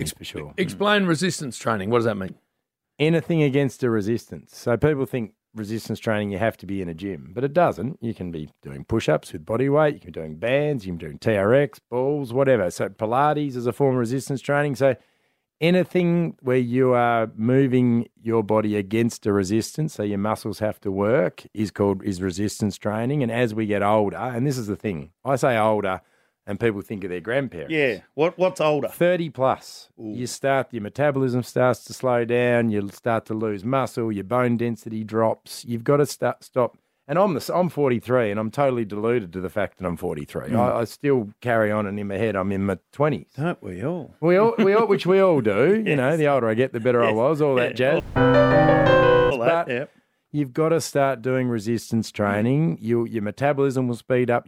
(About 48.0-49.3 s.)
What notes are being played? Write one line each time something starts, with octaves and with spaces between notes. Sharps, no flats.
C3 B4
D5
D#3 D5
C#5
B2 C5
B4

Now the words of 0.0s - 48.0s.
me for sure. explain resistance training. What does that mean? Anything against a resistance. So people think resistance training you have to be in a gym, but it doesn't. You can be doing push-ups with body weight, you can be doing bands, you can be doing TRX, balls, whatever. So Pilates is a form of resistance training. So anything where you are moving your body against a resistance, so your muscles have to work, is called is resistance training. And as we get older, and this is the thing, I say older, and people think of their grandparents. Yeah. What What's older? 30 plus, you start, your metabolism starts to slow down, you'll start to lose muscle, your bone density drops. You've got to start, stop. And I'm, the, I'm 43 and I'm totally deluded to the fact that I'm 43. Hmm. I, I still carry on and in my head, I'm in my 20s. Don't we all? We all, we all, which we all do. You know, the older I get, the better I was, all that Yeah, jazz.